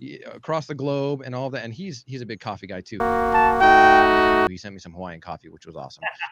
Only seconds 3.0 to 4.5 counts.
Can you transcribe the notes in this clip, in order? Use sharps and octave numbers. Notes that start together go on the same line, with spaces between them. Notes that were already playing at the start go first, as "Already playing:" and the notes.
Already playing: A#3 F#4
A5
A3 D#4 F#4 G5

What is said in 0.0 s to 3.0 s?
across the globe and all that. And he's he's a big coffee guy too.